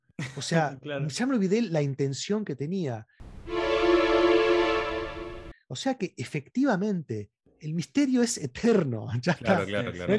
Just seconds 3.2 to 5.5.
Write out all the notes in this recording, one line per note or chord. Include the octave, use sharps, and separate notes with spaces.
E4 F4 A4 C#5 D5